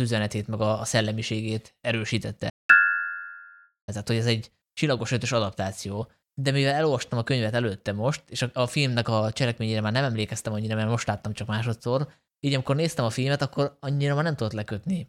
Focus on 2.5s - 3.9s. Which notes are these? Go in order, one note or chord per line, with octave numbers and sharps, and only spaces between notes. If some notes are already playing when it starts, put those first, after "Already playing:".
F6 F#6 G#6 A6 E7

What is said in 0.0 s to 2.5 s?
üzenetét, meg a, a szellemiségét erősítette.